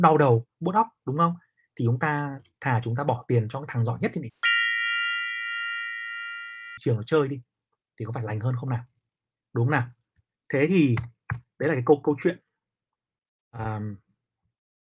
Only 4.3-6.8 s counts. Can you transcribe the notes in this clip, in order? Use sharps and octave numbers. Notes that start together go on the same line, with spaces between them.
F6 A#6 B6 D7 F7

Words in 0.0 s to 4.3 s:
đau đầu bút óc đúng không thì chúng ta thà chúng ta bỏ tiền cho cái thằng giỏi nhất trên thị